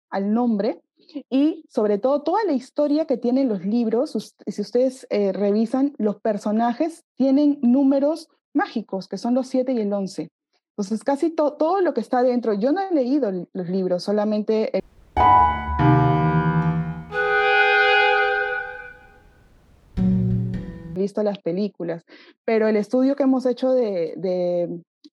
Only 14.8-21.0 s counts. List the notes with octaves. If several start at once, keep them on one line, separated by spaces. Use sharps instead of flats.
D2 F#5 G#5 B5
D#2 C3
E3
G#4 B4 G5
A#2 F#3
C#3
E3